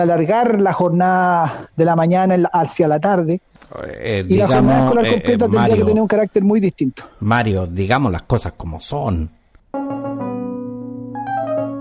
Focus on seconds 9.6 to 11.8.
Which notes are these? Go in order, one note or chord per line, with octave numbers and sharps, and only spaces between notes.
C#4 C#5
A#2 C#4 C#5
A#2 C#4 C#5
G3 B3 B4
C#4
A#2
A#2
C#4
A#2
C#4 G#5
A#2 G5
E5
C#4 D#5
A#2 C#4 C#5